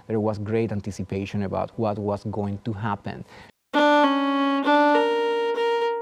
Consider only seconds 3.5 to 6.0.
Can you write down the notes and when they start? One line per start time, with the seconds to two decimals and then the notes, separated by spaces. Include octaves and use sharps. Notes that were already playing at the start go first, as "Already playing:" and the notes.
3.74 D4
4.03 C#4
4.64 D4
4.95 A#4
5.56 A#4